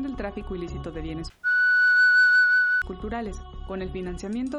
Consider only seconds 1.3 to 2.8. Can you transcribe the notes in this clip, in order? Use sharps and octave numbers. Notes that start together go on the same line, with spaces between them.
F#6